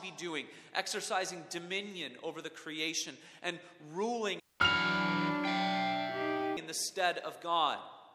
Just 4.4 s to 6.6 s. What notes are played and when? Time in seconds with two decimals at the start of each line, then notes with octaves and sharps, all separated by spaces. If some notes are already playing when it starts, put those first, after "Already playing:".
4.61 E3 F#3 D4 F#4 F6 F7
5.45 E5 G5
6.14 D#4 G4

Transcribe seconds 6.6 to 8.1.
in the stead of God.